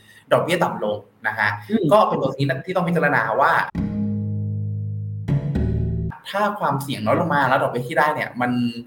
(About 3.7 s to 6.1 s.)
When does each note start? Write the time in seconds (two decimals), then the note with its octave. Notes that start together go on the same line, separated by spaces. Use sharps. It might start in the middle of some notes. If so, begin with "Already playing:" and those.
3.75 G#2 D#3
5.28 D3 E3
5.55 D1 A1